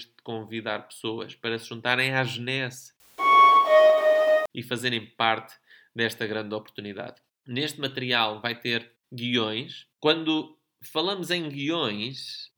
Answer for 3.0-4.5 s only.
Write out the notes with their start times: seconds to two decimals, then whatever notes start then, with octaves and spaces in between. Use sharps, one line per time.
3.20 C#6
3.68 D#5
4.00 D#5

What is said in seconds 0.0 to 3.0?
de convidar pessoas para se juntarem à Genese